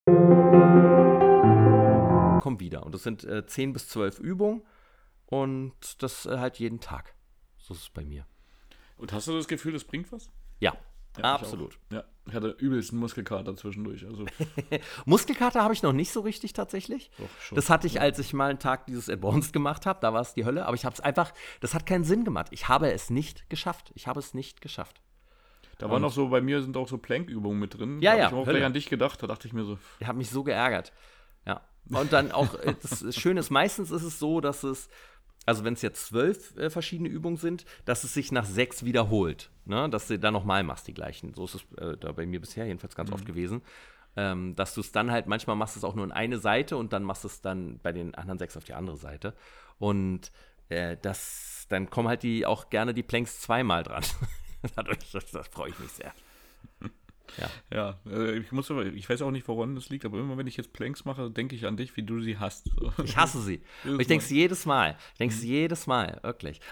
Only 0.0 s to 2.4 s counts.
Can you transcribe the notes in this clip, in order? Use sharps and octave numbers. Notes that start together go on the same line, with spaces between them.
F3
C4
F3
C4
G4
G4
A2
C4
F1
F1